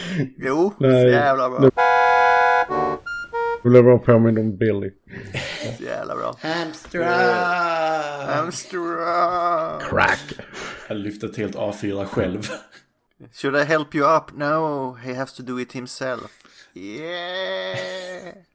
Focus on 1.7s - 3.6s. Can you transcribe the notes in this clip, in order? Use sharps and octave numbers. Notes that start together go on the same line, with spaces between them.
B4 F5 F#5 G#5
D#2 D3 F#4
F6
A#4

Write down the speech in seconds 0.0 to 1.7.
Jo, så Nej, jävla bra. nu